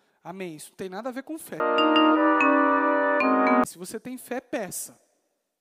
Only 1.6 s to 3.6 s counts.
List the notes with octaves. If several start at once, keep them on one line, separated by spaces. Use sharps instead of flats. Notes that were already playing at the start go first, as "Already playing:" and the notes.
Already playing: A#3 D4 F4 A#4 D#5
D#4
D#4
D#4 G4 B4 D5
C#4
G#3 C4 C#4 F#4 A#4 D#5
B3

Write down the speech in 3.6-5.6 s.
Se você tem fé, peça.